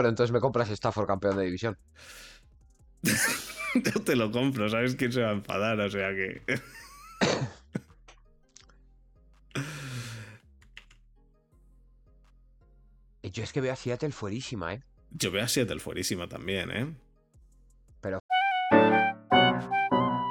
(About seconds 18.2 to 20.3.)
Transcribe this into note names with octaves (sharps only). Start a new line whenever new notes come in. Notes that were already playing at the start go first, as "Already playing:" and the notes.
F#5
G5
F#5
A2 F#3 A3 D4 A5
G5
C2 B2 F#3 F#5
G5
C2 B2 F#3 B5
C6
B5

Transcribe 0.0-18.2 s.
pero entonces me compras Stafford campeón de división. yo te lo compro, ¿sabes quién se va a enfadar? O sea que... Yo es que veo a Seattle fuerísima, ¿eh? Yo veo a Seattle fuerísima también, ¿eh? Pero